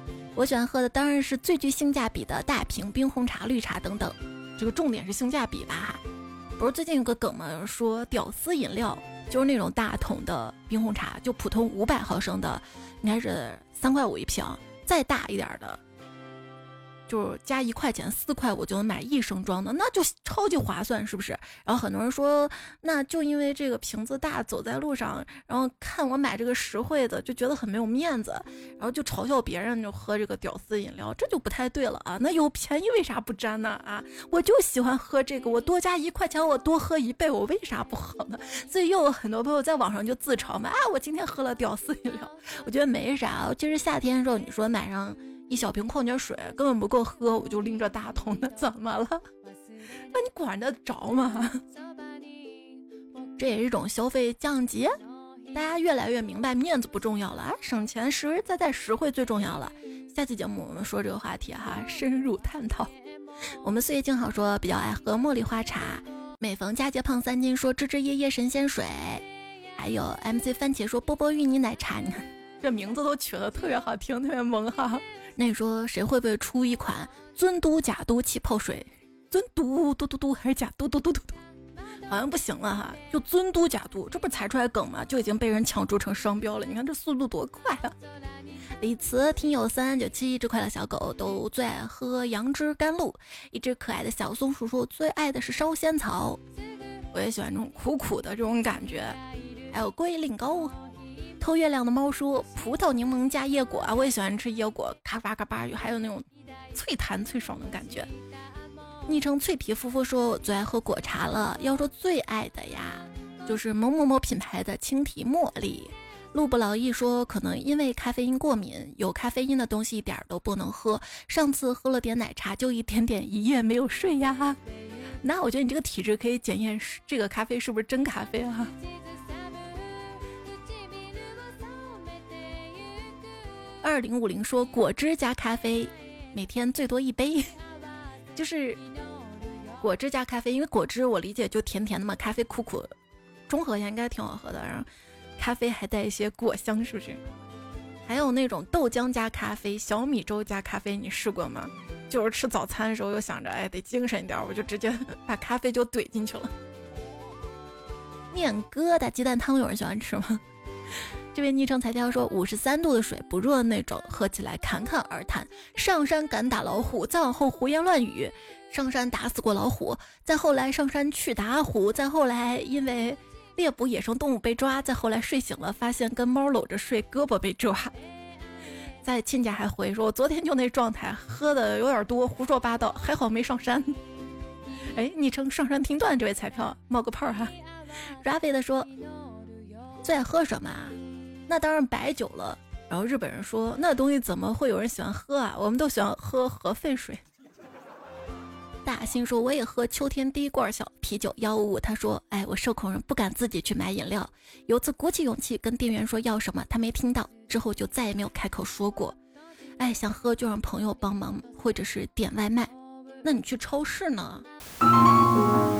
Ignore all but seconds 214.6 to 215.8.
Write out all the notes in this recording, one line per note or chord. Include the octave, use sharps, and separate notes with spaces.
A#2 E6
C6
A#2
C#6
A#2
G#3
G#2